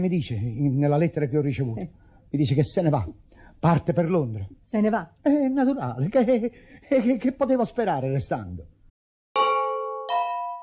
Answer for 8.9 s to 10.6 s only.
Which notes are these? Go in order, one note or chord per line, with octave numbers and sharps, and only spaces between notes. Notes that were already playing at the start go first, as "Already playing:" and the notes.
A4 C5 G#5 C#6
F5 B5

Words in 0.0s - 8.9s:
mi dice in- nella lettera che ho ricevuto? Sì. Mi dice che se ne va, parte per Londra. Se ne va. È naturale, che, che, che potevo sperare restando?